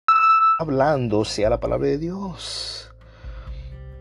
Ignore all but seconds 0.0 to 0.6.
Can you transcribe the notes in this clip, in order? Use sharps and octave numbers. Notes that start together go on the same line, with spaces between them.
E6